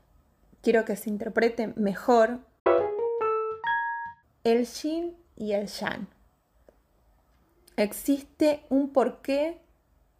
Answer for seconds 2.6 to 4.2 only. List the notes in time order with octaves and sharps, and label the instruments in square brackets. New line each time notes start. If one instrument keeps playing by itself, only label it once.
[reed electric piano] F4 G4 B4 C#5 E5 F5
G#4
A#4
A4 E6
A#5 G#6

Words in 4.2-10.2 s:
el yin y el yang. Existe un porqué,